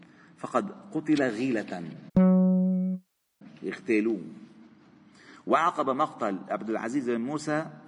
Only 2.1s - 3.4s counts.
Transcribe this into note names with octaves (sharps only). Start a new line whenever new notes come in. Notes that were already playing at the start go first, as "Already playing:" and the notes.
F#3